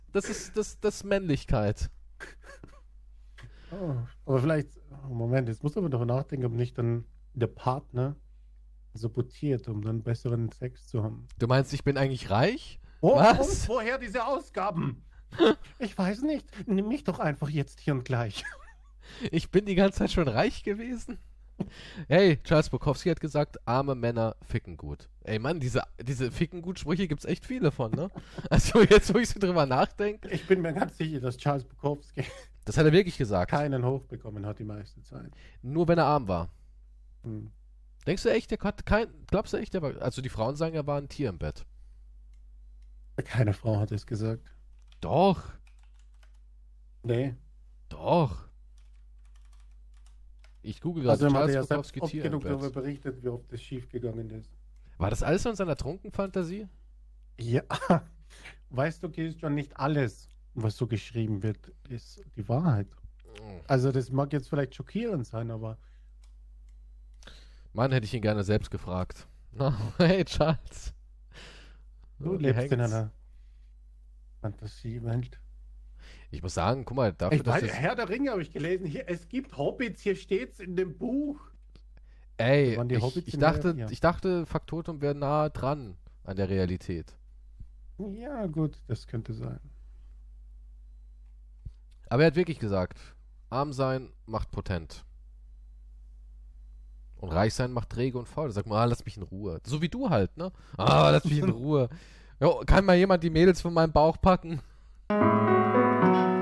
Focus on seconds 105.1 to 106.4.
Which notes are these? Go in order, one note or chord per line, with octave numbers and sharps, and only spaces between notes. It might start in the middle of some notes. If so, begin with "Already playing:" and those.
Already playing: G#3
A2
F#4
B3
F#3